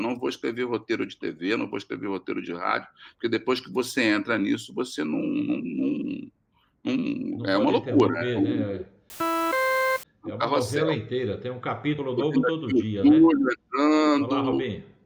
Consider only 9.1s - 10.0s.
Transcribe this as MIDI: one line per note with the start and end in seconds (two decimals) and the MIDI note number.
9.20 9.51 64
9.53 9.96 72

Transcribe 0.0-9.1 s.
Não vou escrever roteiro de TV, não vou escrever roteiro de rádio, porque depois que você entra nisso, você não. não, não, não, é uma loucura. Né? né?